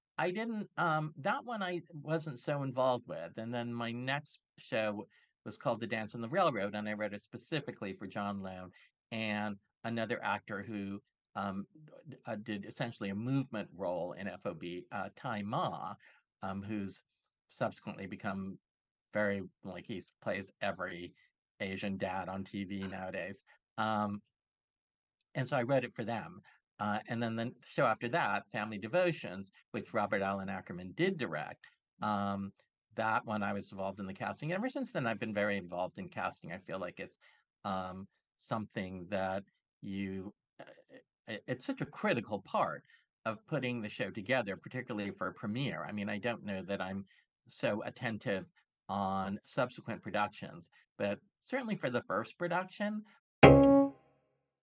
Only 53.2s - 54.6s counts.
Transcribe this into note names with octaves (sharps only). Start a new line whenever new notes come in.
C#2 C#3 G#3 C4 C#4